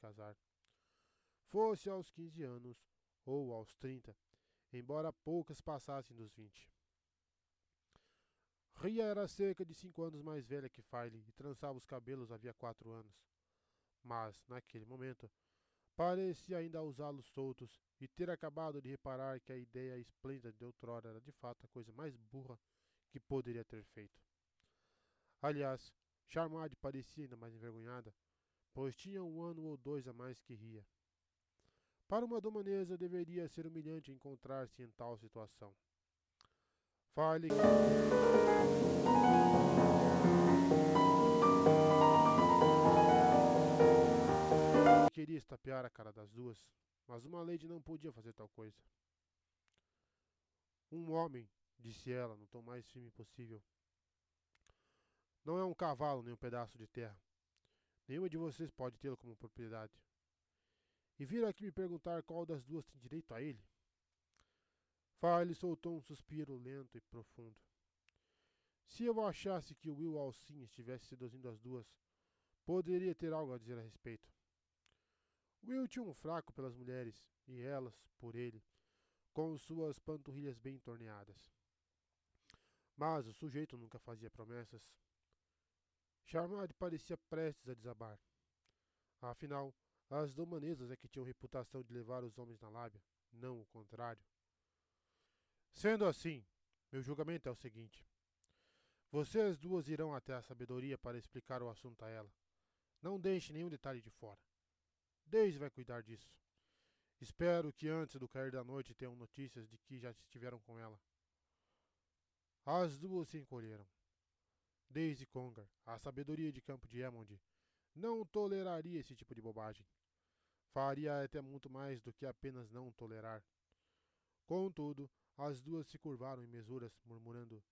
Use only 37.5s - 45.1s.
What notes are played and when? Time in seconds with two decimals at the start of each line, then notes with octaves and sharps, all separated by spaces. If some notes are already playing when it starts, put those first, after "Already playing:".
Already playing: D3 G#3 D4
37.59 D#5
37.63 D2 D5
37.87 D3
38.11 D4 B4
38.23 A#4
38.34 G#3 A#4
38.47 G#4
38.58 F#1 A#4
38.81 F2
39.05 B3 A#5
39.15 G#5
39.23 F#5
39.29 F3 G#5
39.53 F#1
39.77 F2
40.00 B3
40.24 F3
40.47 F#2
40.71 D#3
40.95 F#2 B5
41.19 A#3
41.42 F#2 D6
41.66 D#3
41.90 F#2 B5
42.01 A#5
42.13 A#3 A#5
42.25 D6
42.38 F2 B5
42.49 A#5
42.61 D#3 B5
42.85 F2 G#5
42.97 G#5
43.08 A#3 F#5
43.15 G#5
43.20 F#5
43.32 F2 D5
43.56 D#3
43.80 F2 A#4
44.03 A#3
44.27 D#2
44.51 D#3
44.74 D4 B4
44.86 F5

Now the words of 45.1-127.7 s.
queria estapear a cara das duas, mas uma lady não podia fazer tal coisa. Um homem, disse ela no tom mais firme possível, não é um cavalo nem um pedaço de terra. Nenhuma de vocês pode tê-lo como propriedade. E vir aqui me perguntar qual das duas tem direito a ele? Farley soltou um suspiro lento e profundo. Se eu achasse que Will Alcin estivesse seduzindo as duas, poderia ter algo a dizer a respeito. Will tinha um fraco pelas mulheres, e elas, por ele, com suas panturrilhas bem torneadas. Mas o sujeito nunca fazia promessas. Charmade parecia prestes a desabar. Afinal, as domanesas é que tinham reputação de levar os homens na lábia, não o contrário. Sendo assim, meu julgamento é o seguinte: vocês duas irão até a sabedoria para explicar o assunto a ela. Não deixe nenhum detalhe de fora. Daisy vai cuidar disso. Espero que antes do cair da noite tenham notícias de que já estiveram com ela. As duas se encolheram. Daisy Conger, a sabedoria de campo de Emond, não toleraria esse tipo de bobagem. Faria até muito mais do que apenas não tolerar. Contudo, as duas se curvaram em mesuras, murmurando